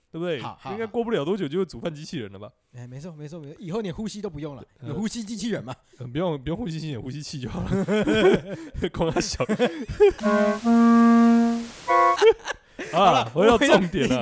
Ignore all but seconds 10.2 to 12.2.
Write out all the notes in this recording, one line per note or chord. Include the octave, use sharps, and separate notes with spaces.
G#3 A3
A#3
F4 B4 C5 B5 C#6